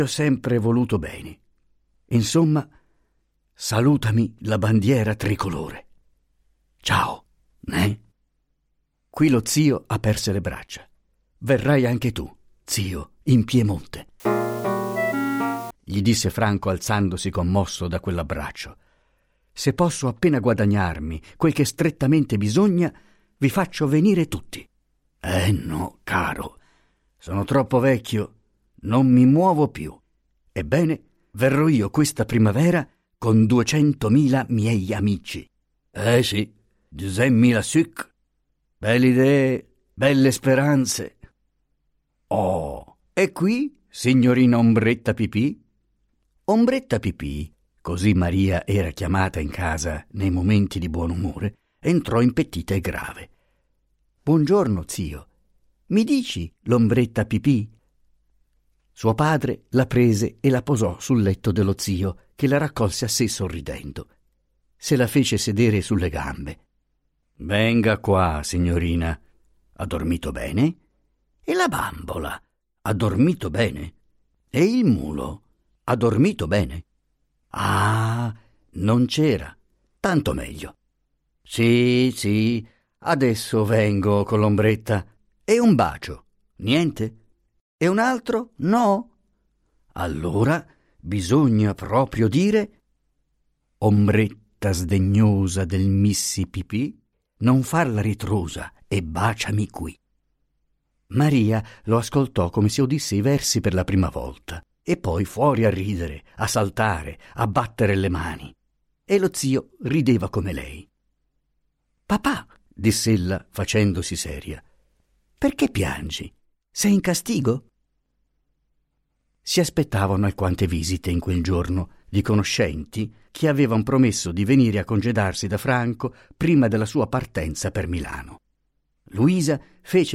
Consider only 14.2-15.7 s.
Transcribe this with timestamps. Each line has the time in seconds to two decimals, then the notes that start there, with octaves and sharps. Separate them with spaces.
14.25 A#2 G#3 F4
14.64 G3 F#4
14.96 E5
15.13 C#4
15.40 A#3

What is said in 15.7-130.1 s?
gli disse Franco alzandosi commosso da quell'abbraccio. Se posso appena guadagnarmi quel che strettamente bisogna, vi faccio venire tutti. Eh no, caro, sono troppo vecchio, non mi muovo più. Ebbene, verrò io questa primavera con duecentomila miei amici. Eh sì, duemila suc. Belle idee, belle speranze. Oh, e qui, signorina Ombretta Pipì? Ombretta Pipì, così Maria era chiamata in casa nei momenti di buon umore, entrò impettita e grave. Buongiorno, zio. Mi dici l'ombretta Pipì? Suo padre la prese e la posò sul letto dello zio, che la raccolse a sé sorridendo. Se la fece sedere sulle gambe. Venga qua, signorina. Ha dormito bene? E la bambola? Ha dormito bene? E il mulo? Ha dormito bene? Ah, non c'era. Tanto meglio. Sì, sì, adesso vengo con l'ombretta. E un bacio? Niente? E un altro? No? Allora bisogna proprio dire ombretta sdegnosa del Mississippi, non farla ritrosa e baciami qui. Maria lo ascoltò come se udisse i versi per la prima volta, e poi fuori a ridere, a saltare, a battere le mani. E lo zio rideva come lei. Papà, diss'ella facendosi seria, perché piangi? Sei in castigo? Si aspettavano alquante visite in quel giorno di conoscenti che avevano promesso di venire a congedarsi da Franco prima della sua partenza per Milano. Luisa fece